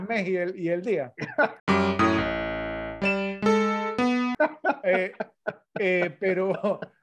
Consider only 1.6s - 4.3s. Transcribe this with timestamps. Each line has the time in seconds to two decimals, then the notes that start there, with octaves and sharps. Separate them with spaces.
1.68 F#2 G3 D6
1.99 F#2 A2 D#6
2.18 A1
3.02 G3 D5 E7
3.42 G#3 A4
3.98 B3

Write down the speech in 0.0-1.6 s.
el mes y el, y el día.